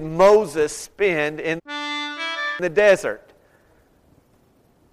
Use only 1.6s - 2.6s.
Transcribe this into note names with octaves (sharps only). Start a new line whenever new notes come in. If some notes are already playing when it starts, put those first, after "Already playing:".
D4
E4
D5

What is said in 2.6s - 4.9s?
the desert?